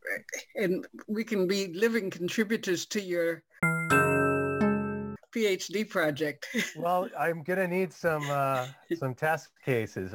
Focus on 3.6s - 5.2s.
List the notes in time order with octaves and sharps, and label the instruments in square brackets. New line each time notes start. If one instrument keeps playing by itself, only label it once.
[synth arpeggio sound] E3 [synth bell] F6 C7
[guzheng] F#2 C#3 D#4 [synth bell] E6 G6 E7
[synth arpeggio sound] G#3 [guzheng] A4